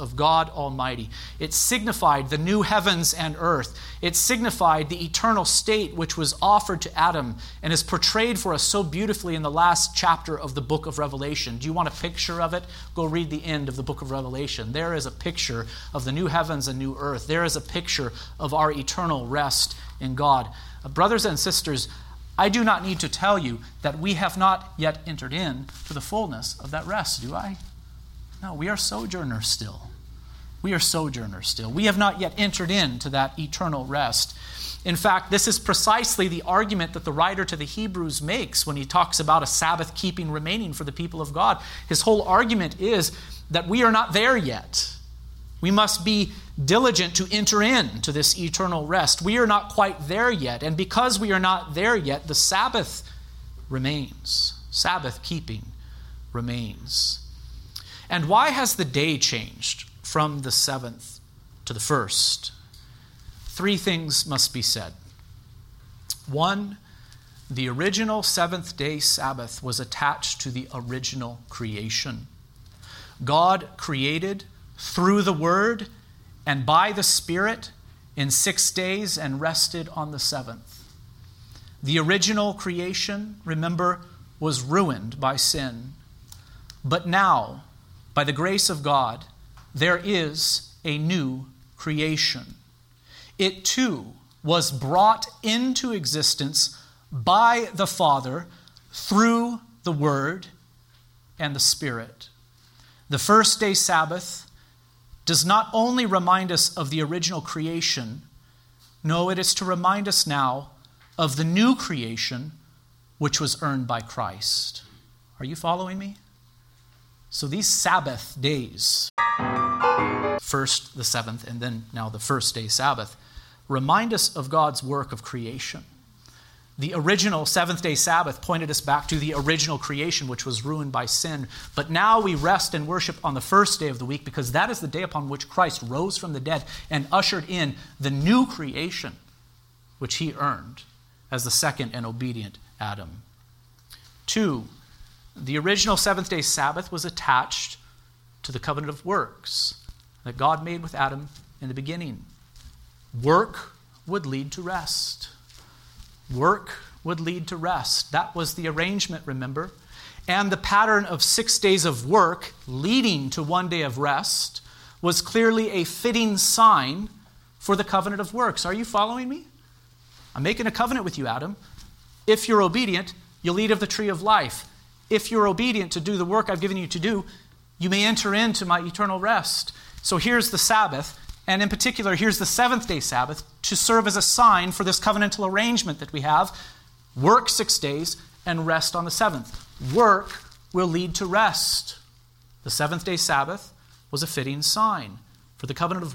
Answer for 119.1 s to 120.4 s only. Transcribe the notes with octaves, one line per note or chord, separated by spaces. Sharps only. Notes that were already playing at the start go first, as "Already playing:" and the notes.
A#5 D6 D#6 G#6 A#6 B6
E1 A1
D6
B4 G#5 A5 C6 D6 F6
E1 G#2 C#6 C7
G#4 D5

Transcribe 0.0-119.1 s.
of God Almighty. It signified the new heavens and earth. It signified the eternal state which was offered to Adam and is portrayed for us so beautifully in the last chapter of the book of Revelation. Do you want a picture of it? Go read the end of the book of Revelation. There is a picture of the new heavens and new earth. There is a picture of our eternal rest in God. Uh, brothers and sisters, I do not need to tell you that we have not yet entered in to the fullness of that rest, do I? No, we are sojourners still. We are sojourners still. We have not yet entered into that eternal rest. In fact, this is precisely the argument that the writer to the Hebrews makes when he talks about a Sabbath keeping remaining for the people of God. His whole argument is that we are not there yet. We must be diligent to enter into this eternal rest. We are not quite there yet. And because we are not there yet, the Sabbath remains. Sabbath keeping remains. And why has the day changed from the seventh to the first? Three things must be said. One, the original seventh day Sabbath was attached to the original creation. God created through the Word and by the Spirit in six days and rested on the seventh. The original creation, remember, was ruined by sin. But now, by the grace of God, there is a new creation. It too was brought into existence by the Father through the Word and the Spirit. The first day Sabbath does not only remind us of the original creation, no, it is to remind us now of the new creation which was earned by Christ. Are you following me? So these Sabbath days,